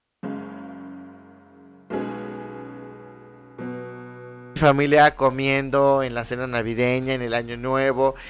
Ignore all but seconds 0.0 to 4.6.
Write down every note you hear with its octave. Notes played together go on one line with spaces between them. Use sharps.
F#1 F#2 C#3 G#3 C#4
B1 B2 G#3 C#4 G#4
B2 F#3 B3